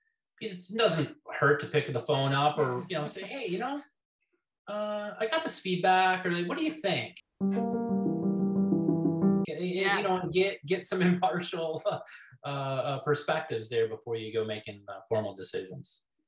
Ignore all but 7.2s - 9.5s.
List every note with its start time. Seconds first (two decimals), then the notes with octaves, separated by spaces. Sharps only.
7.41 G3
7.56 A#3
7.73 A#3
7.89 G3
8.06 E3
8.23 G3
8.39 G3
8.56 G3
8.72 E3
8.88 E3
9.05 E3
9.22 G3